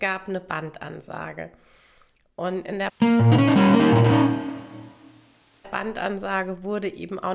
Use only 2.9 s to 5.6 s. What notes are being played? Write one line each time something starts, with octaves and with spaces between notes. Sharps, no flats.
A#3
A#2
D#4
C#4
D#4
G3 C#4
A#3
D#4
A#2 E4
D#4
C#4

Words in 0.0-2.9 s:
gab eine Bandansage. Und in der